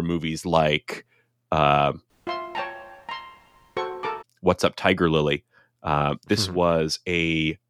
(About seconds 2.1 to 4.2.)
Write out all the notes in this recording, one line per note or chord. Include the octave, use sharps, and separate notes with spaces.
F4 E5 C6
C#5 G5 A5 A#5
A#5 C6
F#4 A4 C5 C#6
A4 A#4 A5 D6